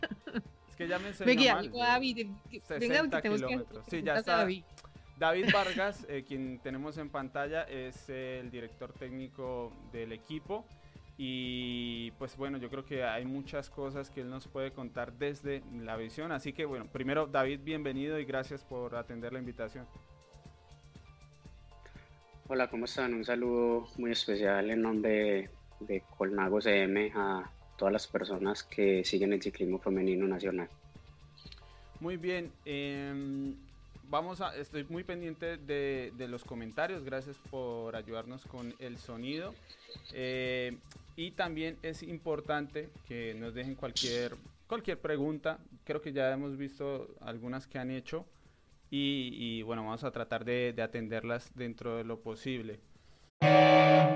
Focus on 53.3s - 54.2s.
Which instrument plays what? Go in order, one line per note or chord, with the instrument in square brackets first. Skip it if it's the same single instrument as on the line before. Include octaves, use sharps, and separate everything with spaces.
[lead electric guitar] D#3 [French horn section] E3 D5 [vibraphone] D#4 C#5 F#5